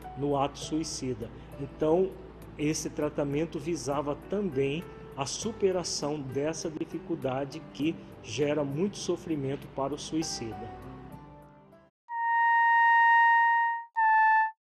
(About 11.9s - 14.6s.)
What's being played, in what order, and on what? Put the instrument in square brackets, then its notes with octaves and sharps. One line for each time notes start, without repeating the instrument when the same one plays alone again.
[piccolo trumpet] A#5
A5